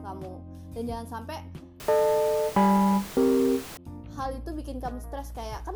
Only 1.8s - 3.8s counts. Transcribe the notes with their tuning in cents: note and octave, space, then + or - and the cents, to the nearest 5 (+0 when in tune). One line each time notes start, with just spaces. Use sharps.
A4 +0 D#5 -45 A5 +5
G3 +0 G#5 +0 B5 +0
C4 +0 G4 +0 A#4 +0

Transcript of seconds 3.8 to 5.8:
hal itu bikin kamu stres kayak kan